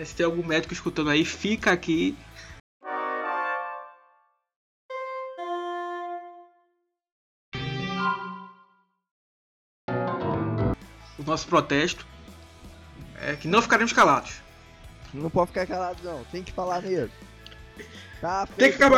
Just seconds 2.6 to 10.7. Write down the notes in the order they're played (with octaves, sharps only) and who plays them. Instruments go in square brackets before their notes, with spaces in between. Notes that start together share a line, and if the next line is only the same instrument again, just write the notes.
[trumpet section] C4 D#4 F#4 A#4 C#5 D5
C5 D5 F5 A5 C#6 D6
[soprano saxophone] C5
F4
[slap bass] C3 D#3 [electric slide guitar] G4
[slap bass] F#3
[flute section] B5 C6 F6
[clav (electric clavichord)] B2 F#3 C#4 D#5 F5 A5
F4 C5 F#5
G1 A#3 E4 A#5
D#2 A2
B1 G2 E5